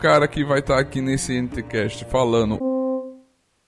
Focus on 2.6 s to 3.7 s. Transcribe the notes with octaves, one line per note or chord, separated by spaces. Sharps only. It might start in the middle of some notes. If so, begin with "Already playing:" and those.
Already playing: C4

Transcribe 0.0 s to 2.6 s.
cara que vai estar tá aqui nesse NTCast falando